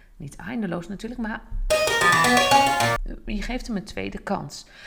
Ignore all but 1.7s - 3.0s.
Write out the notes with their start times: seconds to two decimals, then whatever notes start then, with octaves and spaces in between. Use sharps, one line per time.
1.71 D#5
1.87 A#4
2.01 F3
2.12 E3
2.24 B3
2.37 C#5
2.51 C#4
2.66 F4
2.80 A#2